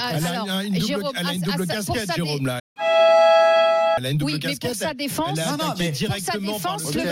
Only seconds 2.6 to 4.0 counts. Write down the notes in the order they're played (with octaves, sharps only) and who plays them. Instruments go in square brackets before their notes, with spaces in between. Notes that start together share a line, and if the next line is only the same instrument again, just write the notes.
[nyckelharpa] E5 G#5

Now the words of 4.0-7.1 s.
Elle a une double Oui, mais casquette. pour sa défense, elle est Non, mais Pour sa directement par défense, le le Ok,